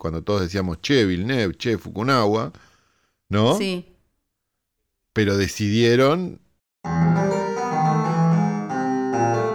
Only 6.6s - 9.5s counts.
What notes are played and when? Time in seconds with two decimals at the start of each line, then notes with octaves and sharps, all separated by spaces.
6.85 E2
7.02 A#1
7.16 G3
7.31 A#4
7.57 B3
7.71 D#3
7.85 A3
8.04 E3
8.32 G#2
8.70 C3
9.13 A#2
9.33 A3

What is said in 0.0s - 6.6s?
cuando todos decíamos, che, Villeneuve, che, Fukunawa, ¿no? Sí pero decidieron